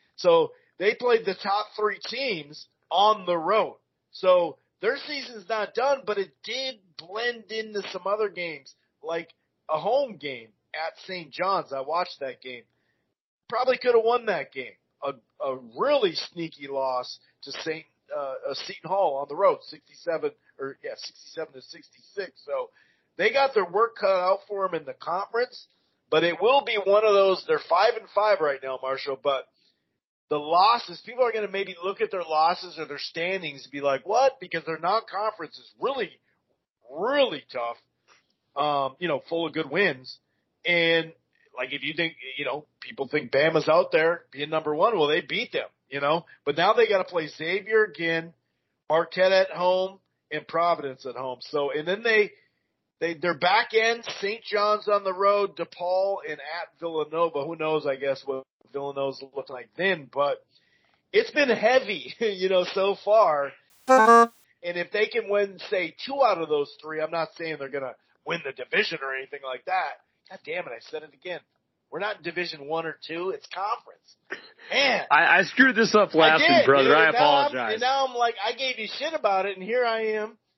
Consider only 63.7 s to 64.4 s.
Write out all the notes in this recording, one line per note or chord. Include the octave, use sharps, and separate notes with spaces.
C4
A3
A#3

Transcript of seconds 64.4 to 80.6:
And if they can win, say, two out of those three, I'm not saying they're going to win the division or anything like that. God damn it, I said it again. We're not in division one or two, it's conference. Man. I, I screwed this up last week, brother. Dude, I apologize. and now I'm like, I gave you shit about it and here I am,